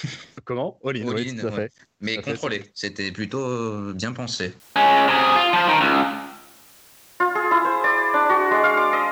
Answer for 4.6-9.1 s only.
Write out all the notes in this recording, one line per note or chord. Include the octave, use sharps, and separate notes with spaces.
G#3 C#4
C3 G#4
F4
F3 C5
D#3
C#2
F4
G#4
E4
C5
D5
D4
F#4
G#3
F5
D6
D#5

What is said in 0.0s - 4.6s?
Comment? All in, tout à fait. mais contrôlé. C'était plutôt euh, bien pensé.